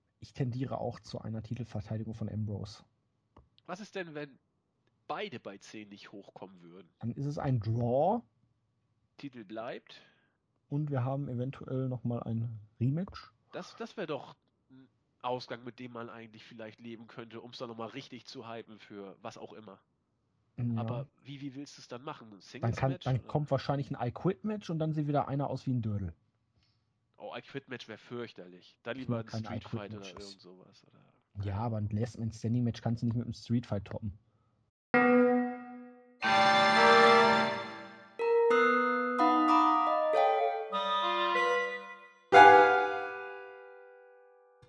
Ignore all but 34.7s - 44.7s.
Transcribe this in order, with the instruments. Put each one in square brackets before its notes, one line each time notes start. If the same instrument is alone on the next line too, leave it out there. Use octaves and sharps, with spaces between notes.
[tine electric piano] B3
[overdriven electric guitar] A2 G3 [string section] D5 A6 C7 [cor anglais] G5
[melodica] A#3 E5
[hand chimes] A#4 A#5
B3 B4 D#6 E6 F#6 C7
D#4 F5 F#5 B5 D#6
F5 A#5 B5 D6 D#6
D#5
A4 C#5 F5 G5
[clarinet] G3 [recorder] D#6
[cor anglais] F4
[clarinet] B4 [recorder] B6
[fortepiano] G4 B4 F5 F#5 G#5